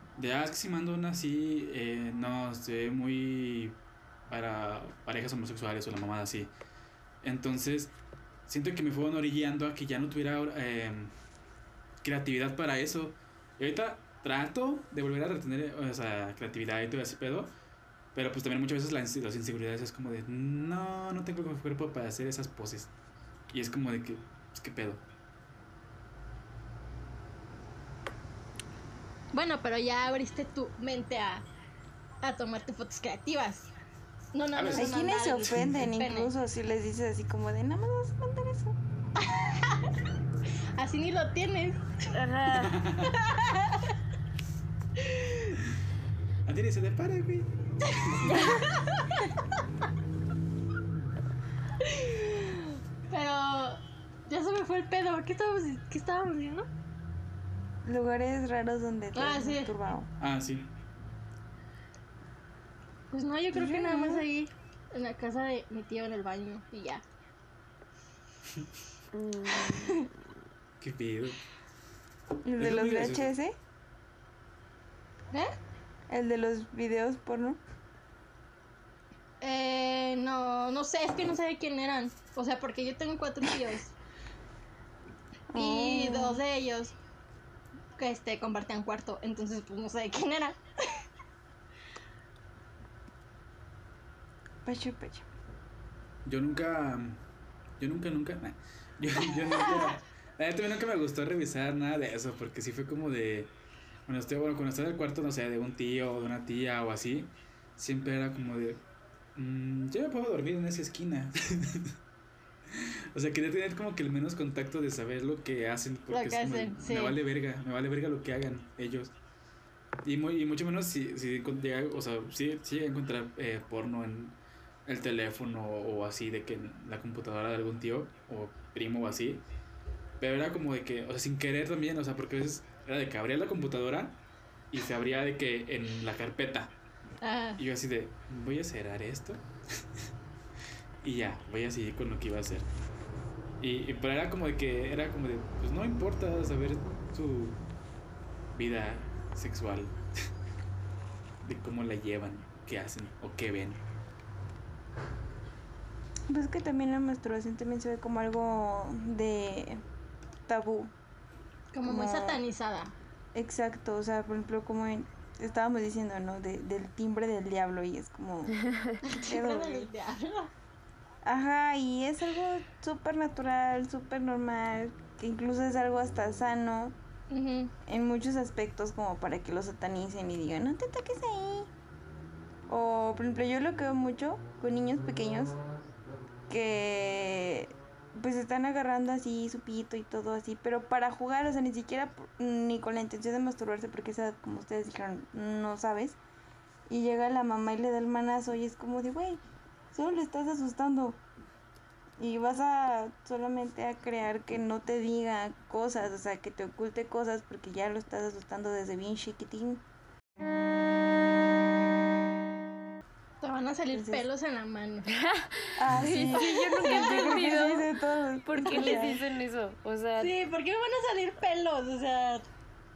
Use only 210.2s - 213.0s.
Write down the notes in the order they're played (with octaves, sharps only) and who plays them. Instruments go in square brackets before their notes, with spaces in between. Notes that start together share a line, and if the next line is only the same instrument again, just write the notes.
[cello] G3 D#4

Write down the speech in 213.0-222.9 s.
Te van a salir Entonces- pelos en la mano. Ah, Sí, sí. sí, yo nunca he que entendido por qué les dicen eso. O sea, Sí, ¿por qué me van a salir pelos? O sea, Yo